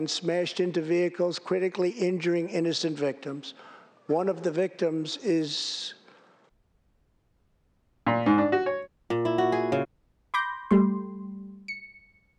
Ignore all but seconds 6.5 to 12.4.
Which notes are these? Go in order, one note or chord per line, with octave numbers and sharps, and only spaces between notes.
A#2
G#2
D4
F#4
C#5
A#2
E4
F#4
G#4
C#3
B5 C6 D6 G6 A#6
G3 A3 C6
C#7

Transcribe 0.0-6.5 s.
and smashed into vehicles, critically injuring innocent victims. One of the victims is